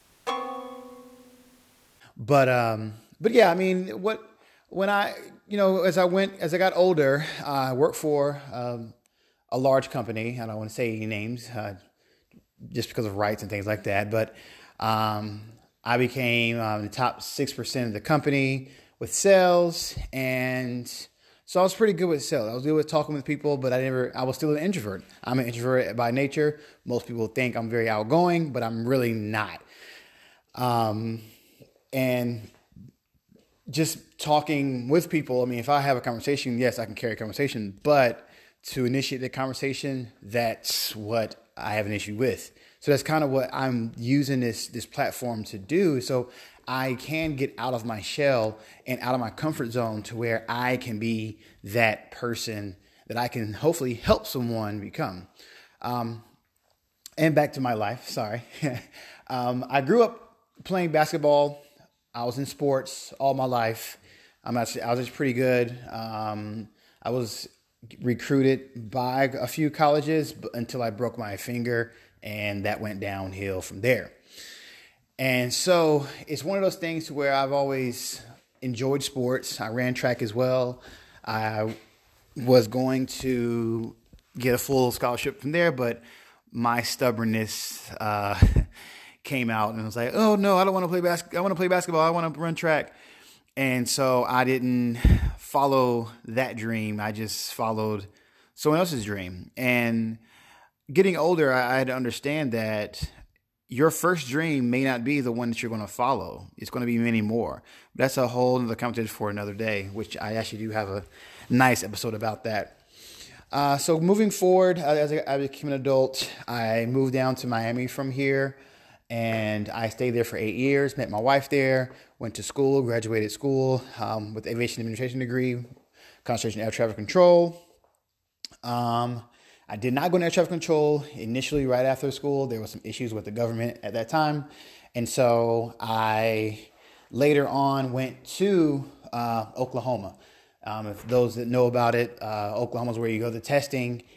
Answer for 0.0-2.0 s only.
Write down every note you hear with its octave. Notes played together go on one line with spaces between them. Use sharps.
B3 C4 C#6